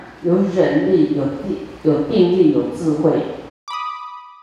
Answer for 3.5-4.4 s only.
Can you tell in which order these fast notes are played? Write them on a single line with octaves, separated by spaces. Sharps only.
D6 B5 D#6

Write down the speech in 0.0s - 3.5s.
有忍力，有定，有定力，有智慧，